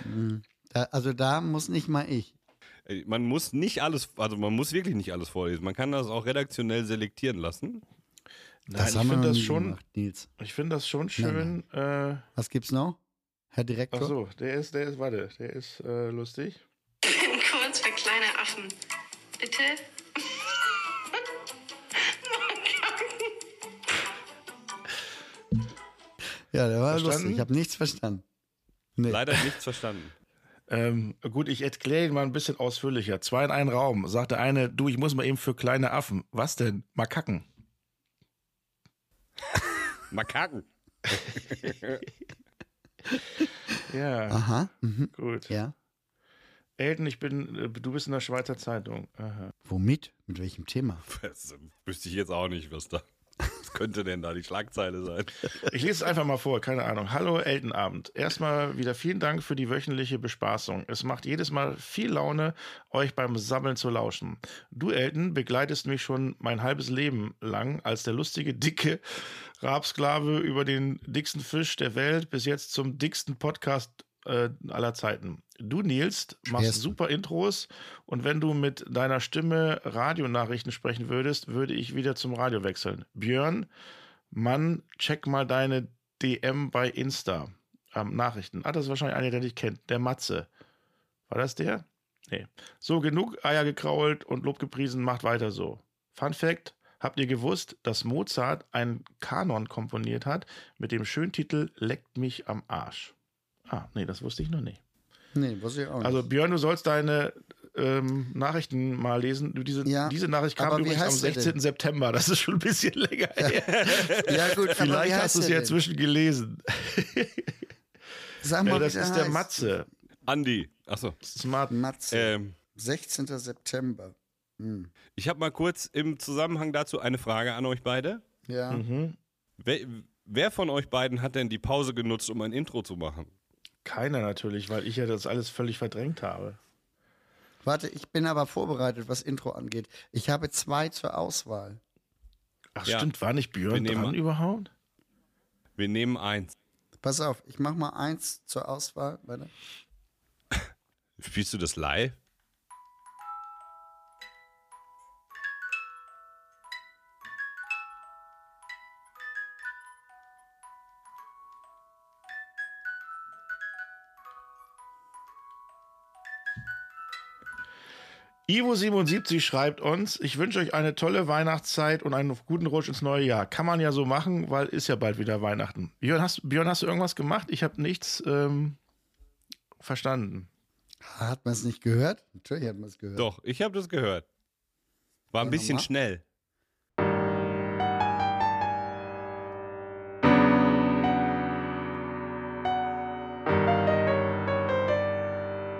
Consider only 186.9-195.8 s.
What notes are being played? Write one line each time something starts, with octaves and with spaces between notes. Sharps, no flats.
A1 G2 D#3
F#5
G#5
G5
A5
G#5
E2 C#3 F#3 B3 D4
F#5
F#5
G1 G2 D#3
F5
D#5
C#5
C#5
C5
D5